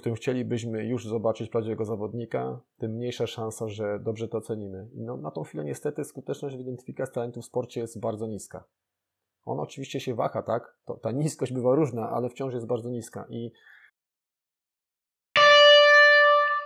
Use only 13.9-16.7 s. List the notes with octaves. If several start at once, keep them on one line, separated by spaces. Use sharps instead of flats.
D5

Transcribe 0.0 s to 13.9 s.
którym chcielibyśmy już zobaczyć prawdziwego zawodnika, tym mniejsza szansa, że dobrze to ocenimy. No, na tą chwilę niestety skuteczność w identyfikacji talentów w sporcie jest bardzo niska. Ona oczywiście się waha, tak? To, ta niskość bywa różna, ale wciąż jest bardzo niska. I